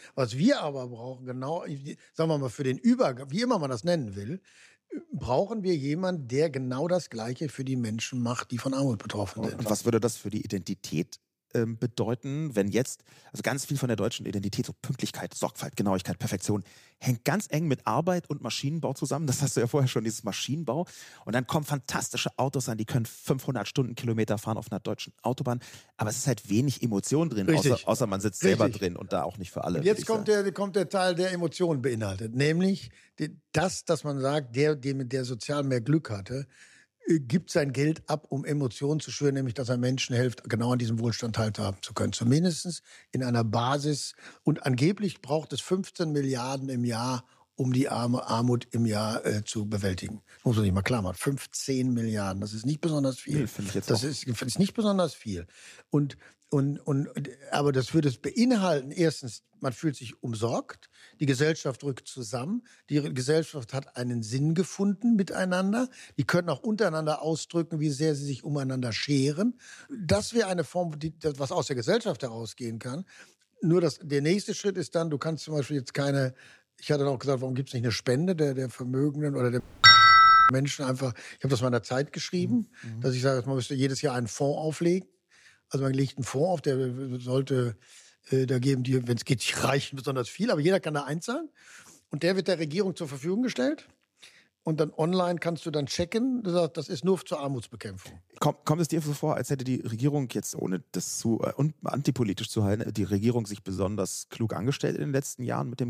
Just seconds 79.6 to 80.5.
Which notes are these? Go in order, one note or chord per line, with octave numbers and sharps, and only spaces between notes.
E6 G6 B6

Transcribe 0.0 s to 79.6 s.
Was wir aber brauchen, genau, sagen wir mal, für den Übergang, wie immer man das nennen will, brauchen wir jemanden, der genau das Gleiche für die Menschen macht, die von Armut betroffen sind. Und was würde das für die Identität ähm, bedeuten, wenn jetzt, also ganz viel von der deutschen Identität, so Pünktlichkeit, Sorgfalt, Genauigkeit, Perfektion, hängt ganz eng mit Arbeit und Maschinenbau zusammen. Das hast du ja vorher schon, dieses Maschinenbau. Und dann kommen fantastische Autos an, die können 500 Stundenkilometer fahren auf einer deutschen Autobahn. Aber es ist halt wenig Emotion drin, außer, außer man sitzt Richtig. selber drin und da auch nicht für alle. Und jetzt kommt der, kommt der Teil, der Emotionen beinhaltet. Nämlich das, dass man sagt, der, der mit der sozial mehr Glück hatte, gibt sein Geld ab, um Emotionen zu schüren, nämlich dass er Menschen hilft, genau an diesem Wohlstand teilhaben zu können. Zumindestens in einer Basis. Und angeblich braucht es 15 Milliarden im Jahr, um die arme Armut im Jahr äh, zu bewältigen. Muss man sich mal klar machen. 15 Milliarden, das ist nicht besonders viel. Nee, das. Ist, ist nicht besonders viel. Und, und, und, aber das würde es beinhalten, erstens, man fühlt sich umsorgt, die Gesellschaft rückt zusammen, die Gesellschaft hat einen Sinn gefunden miteinander, die können auch untereinander ausdrücken, wie sehr sie sich umeinander scheren. Das wäre eine Form, die, was aus der Gesellschaft herausgehen kann. Nur das, der nächste Schritt ist dann, du kannst zum Beispiel jetzt keine ich hatte auch gesagt, warum gibt es nicht eine Spende der, der Vermögenden oder der